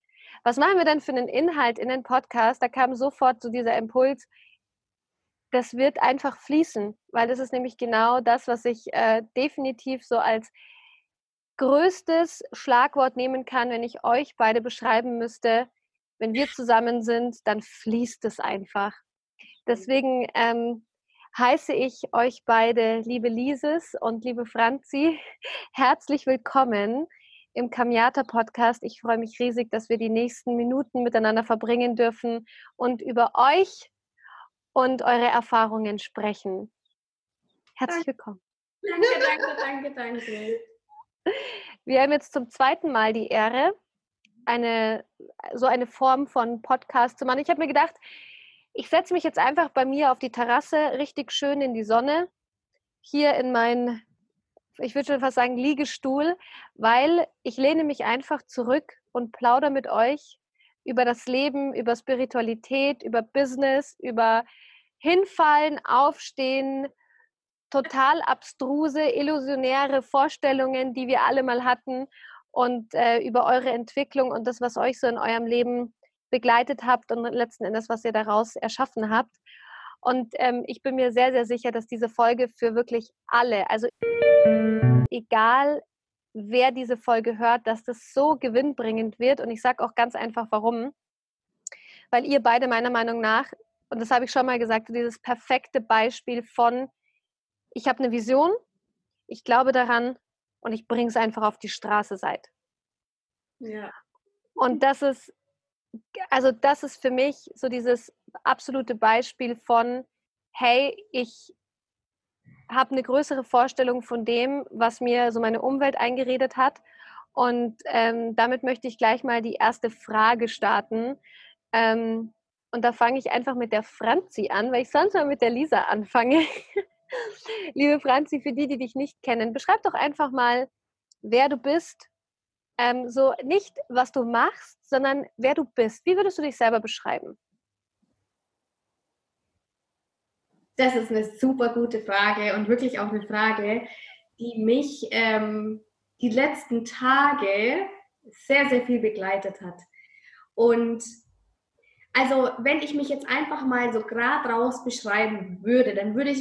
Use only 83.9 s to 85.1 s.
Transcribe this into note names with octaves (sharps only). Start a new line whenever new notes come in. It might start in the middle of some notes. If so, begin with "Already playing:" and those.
A#4
D5
A3
B2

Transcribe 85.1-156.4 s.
egal wer diese Folge hört, dass das so gewinnbringend wird. Und ich sage auch ganz einfach, warum. Weil ihr beide meiner Meinung nach, und das habe ich schon mal gesagt, dieses perfekte Beispiel von, ich habe eine Vision, ich glaube daran und ich bringe es einfach auf die Straße seid. Ja. Und das ist, also das ist für mich so dieses absolute Beispiel von, hey, ich habe eine größere Vorstellung von dem, was mir so meine Umwelt eingeredet hat. Und ähm, damit möchte ich gleich mal die erste Frage starten. Ähm, und da fange ich einfach mit der Franzi an, weil ich sonst mal mit der Lisa anfange. Liebe Franzi, für die, die dich nicht kennen, beschreib doch einfach mal, wer du bist. Ähm, so nicht, was du machst, sondern wer du bist. Wie würdest du dich selber beschreiben? Das ist eine super gute Frage und wirklich auch eine Frage, die mich ähm, die letzten Tage sehr, sehr viel begleitet hat. Und also, wenn ich mich jetzt einfach mal so gerade raus beschreiben würde, dann würde ich